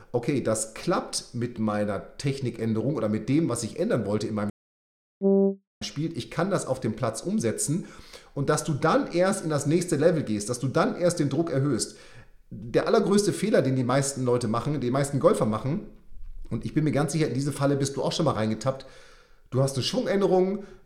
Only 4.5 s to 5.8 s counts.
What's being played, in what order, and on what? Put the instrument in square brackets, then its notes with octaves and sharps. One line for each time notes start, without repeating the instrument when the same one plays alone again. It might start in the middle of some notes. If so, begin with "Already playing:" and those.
[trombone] G3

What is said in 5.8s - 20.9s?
Spiel. Ich kann das auf dem Platz umsetzen und dass du dann erst in das nächste Level gehst, dass du dann erst den Druck erhöhst. Der allergrößte Fehler, den die meisten Leute machen, die meisten Golfer machen, und ich bin mir ganz sicher, in diese Falle bist du auch schon mal reingetappt. Du hast eine Schwungänderung,